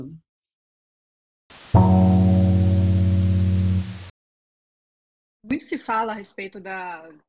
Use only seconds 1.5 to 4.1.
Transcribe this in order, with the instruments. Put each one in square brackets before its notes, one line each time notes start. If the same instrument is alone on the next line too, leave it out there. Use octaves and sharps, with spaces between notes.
[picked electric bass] F#2 A2 F#3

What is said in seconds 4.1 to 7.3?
Muito se fala a respeito da,